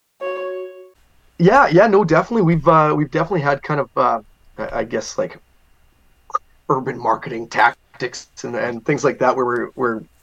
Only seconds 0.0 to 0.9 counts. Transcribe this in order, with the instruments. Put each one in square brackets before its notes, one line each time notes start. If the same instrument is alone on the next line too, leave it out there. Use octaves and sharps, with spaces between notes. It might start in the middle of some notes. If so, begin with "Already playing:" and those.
[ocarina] F#4 [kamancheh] C#5